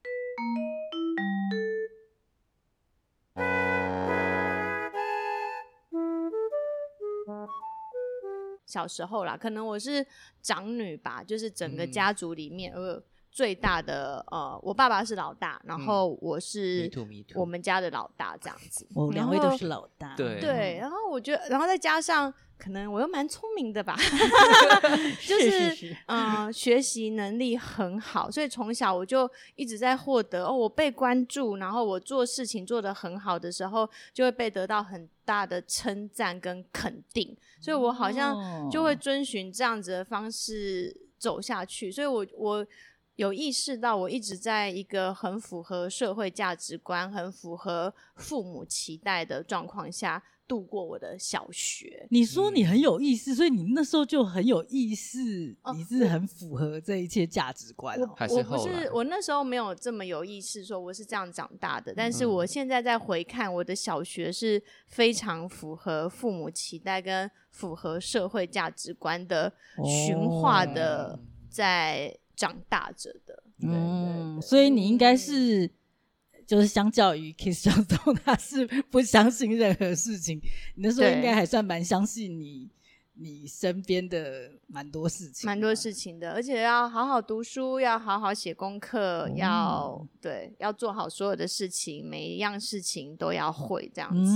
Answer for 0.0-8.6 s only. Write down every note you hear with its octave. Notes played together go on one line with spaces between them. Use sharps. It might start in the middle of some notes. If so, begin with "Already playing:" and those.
B4
A#3
D#5
E4
G3
A4
F#2 B4
E4 G#4 B4
G#4 B4 G#5 A5
E4
A4
D5
G#4
G#3
C#6
A5
B4
G4